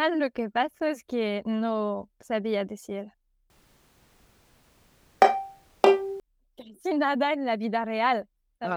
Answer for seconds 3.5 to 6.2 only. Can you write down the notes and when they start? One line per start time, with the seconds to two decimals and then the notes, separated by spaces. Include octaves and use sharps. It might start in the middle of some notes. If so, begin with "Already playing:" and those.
5.22 G5
5.84 G4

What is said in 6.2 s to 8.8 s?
casi nada en la vida real.